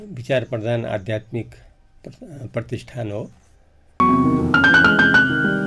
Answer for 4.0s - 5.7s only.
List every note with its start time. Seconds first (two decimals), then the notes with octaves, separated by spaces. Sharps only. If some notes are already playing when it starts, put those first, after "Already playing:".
Already playing: E2 F#3 C#6
4.09 C3
4.24 D#3
4.39 F2
4.54 C#4 F6
4.64 G6
4.69 E3
4.74 F#6
4.84 G#3 F6
4.99 C3 G6
5.14 C3 F#6
5.29 D#3
5.44 G3